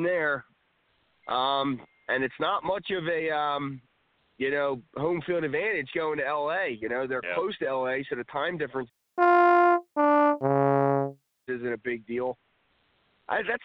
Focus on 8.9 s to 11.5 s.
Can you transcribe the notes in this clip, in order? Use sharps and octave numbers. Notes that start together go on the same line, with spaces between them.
F4
D4
C#3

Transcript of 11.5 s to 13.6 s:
isn't a big deal. I, that